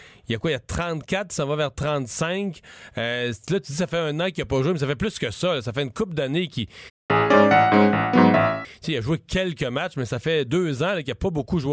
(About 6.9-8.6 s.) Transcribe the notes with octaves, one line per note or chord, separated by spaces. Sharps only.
A1 G#4
G#2 G#3 C#4 D5
A1 F#5
G#2 G#3 C#4
A1
G#2 F#3 B3
A1 E5